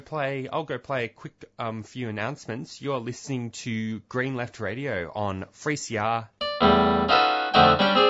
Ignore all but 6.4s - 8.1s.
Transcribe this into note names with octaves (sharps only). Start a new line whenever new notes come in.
D5
E2 A2 G3
C#4 D#4 F4 F#4 A4 B4
F2 D3 A3 D#4 F#4 G5
G3 C#4 D4 G5
C4 G#4 D5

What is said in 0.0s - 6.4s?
play. I'll go play a quick um, few announcements. You're listening to Green Left Radio on 3CR